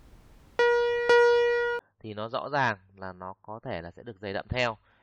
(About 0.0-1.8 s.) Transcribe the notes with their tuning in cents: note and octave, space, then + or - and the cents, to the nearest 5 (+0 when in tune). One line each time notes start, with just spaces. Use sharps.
A#4 +40
A#4 +40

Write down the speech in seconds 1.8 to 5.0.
thì nó rõ ràng là nó có thể là sẽ được dày đậm theo.